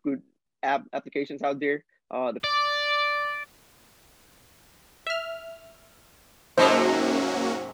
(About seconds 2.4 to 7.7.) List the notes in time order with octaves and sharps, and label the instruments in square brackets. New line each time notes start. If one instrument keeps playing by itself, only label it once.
[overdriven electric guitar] D5
[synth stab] E5 F6
[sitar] G#2 C3 F#3 [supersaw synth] A#3 C#4 F#4 [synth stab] C5 D#5